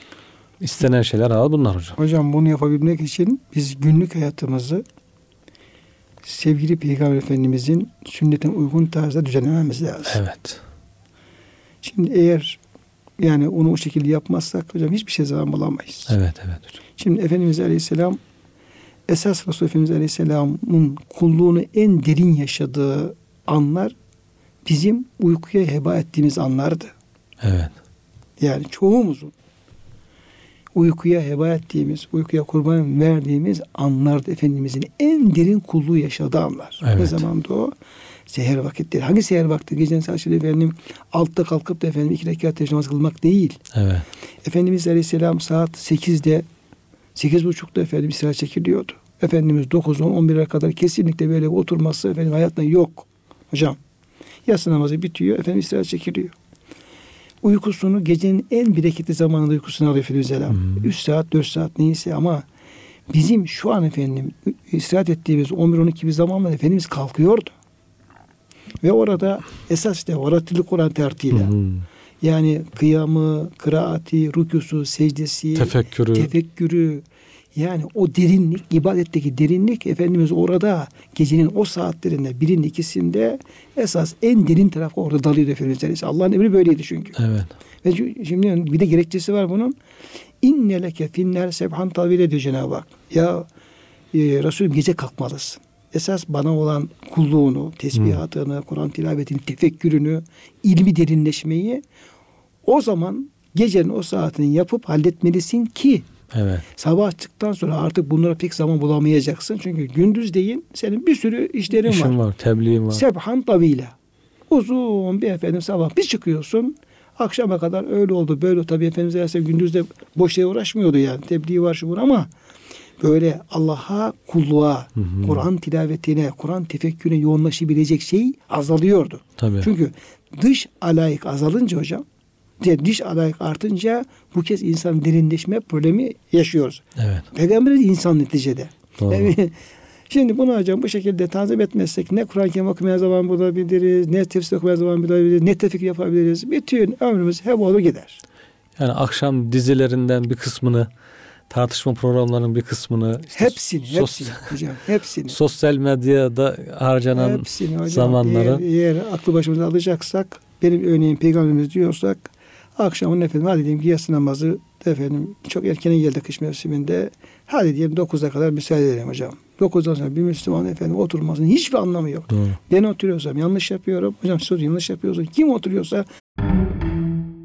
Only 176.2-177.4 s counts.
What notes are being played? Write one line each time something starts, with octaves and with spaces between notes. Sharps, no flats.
G2
F#3
F2
F2
E3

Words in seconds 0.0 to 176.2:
İstenen şeyler al bunlar hocam. Hocam bunu yapabilmek için biz günlük hayatımızı sevgili Peygamber Efendimizin sünnetine uygun tarzda düzenlememiz lazım. Evet. Şimdi eğer yani onu o şekilde yapmazsak hocam hiçbir şey zaman bulamayız. Evet, evet hocam. Şimdi Efendimiz Aleyhisselam esas Resul Efendimiz Aleyhisselam'ın kulluğunu en derin yaşadığı anlar bizim uykuya heba ettiğimiz anlardı. Evet. Yani çoğumuzun uykuya heba ettiğimiz, uykuya kurban verdiğimiz anlardı Efendimizin en derin kulluğu yaşadığı anlar. Evet. Ne zamandı o? Seher vakitleri. Hangi seher vakti? Gecenin saat efendim altta kalkıp da efendim iki rekat namazı kılmak değil. Evet. Efendimiz Aleyhisselam saat 8'de 8.30'da efendim istirahat çekiliyordu. Efendimiz 9 10 11'e kadar kesinlikle böyle oturması efendim hayatında yok. Hocam yatsı namazı bitiyor efendim istirahat çekiliyor. Uykusunu gecenin en bereketli zamanında uykusunu alıyor Aleyhisselam. Hmm. 3 saat 4 saat neyse ama bizim şu an efendim istirahat ettiğimiz 11-12 bir zamanla Efendimiz kalkıyordu. Ve orada esas işte varatili Kur'an tertiyle. Hı. Yani kıyamı, kıraati, rüküsü, secdesi, Tefekkürü. tefekkürü yani o derinlik, ibadetteki derinlik Efendimiz orada gecenin o saatlerinde birinin ikisinde esas en derin tarafı orada dalıyordu Efendimiz. Allah'ın emri böyleydi çünkü. Evet. Ve şimdi bir de gerekçesi var bunun. İnne leke finler sebhan tabir ediyor Cenab-ı Hak. Ya e, Resulüm gece kalkmalısın. Esas bana olan kulluğunu, tesbihatını, Kur'an tilavetini, tefekkürünü, ilmi derinleşmeyi o zaman gecenin o saatini yapıp halletmelisin ki Evet. sabah çıktıktan sonra artık bunlara pek zaman bulamayacaksın. Çünkü gündüz değil senin bir sürü işlerin var. İşim var, tebliğim var. Sebhan tavile. Uzun bir efendim sabah bir çıkıyorsun. Akşama kadar öyle oldu böyle. Tabii Efendimiz Aleyhisselam gündüz de boş şeye uğraşmıyordu yani. Tebliğ var şu ama böyle Allah'a kulluğa. Kur'an tilavetine, Kur'an tefekkürüne yoğunlaşabilecek şey azalıyordu. Tabii. Çünkü dış alayık azalınca hocam, dış alayık artınca bu kez insan derinleşme problemi yaşıyoruz. Evet. Peygamber insan neticede. Doğru. Yani Şimdi bunu hocam bu şekilde tanzim etmezsek ne Kur'an-ı Kerim okumaya zaman bulabiliriz, ne tefsir okumaya zaman bulabiliriz, ne tefik yapabiliriz. Bütün ömrümüz hep olur gider. Yani akşam dizilerinden bir kısmını, tartışma programlarının bir kısmını, işte Hepsini, sos- hepsini hocam, hepsini. sosyal medyada harcanan hepsini hocam. zamanları Eğer, eğer aklı başımıza alacaksak, benim örneğin peygamberimiz diyorsak, akşamın efendim hadi diyelim ki yatsı namazı efendim çok erken geldi kış mevsiminde. Hadi diyelim 9'a kadar müsaade edelim hocam. 9'dan sonra bir Müslüman efendim oturmasının hiçbir anlamı yok. Doğru. Ben oturuyorsam yanlış yapıyorum. Hocam siz yanlış yapıyorsun. Kim oturuyorsa